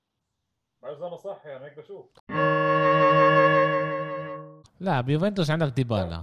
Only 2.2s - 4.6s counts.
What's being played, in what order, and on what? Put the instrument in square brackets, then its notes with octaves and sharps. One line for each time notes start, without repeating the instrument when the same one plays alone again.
[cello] D#3 C#5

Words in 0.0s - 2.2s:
بعرف أنا صح يعني هيك بشوف.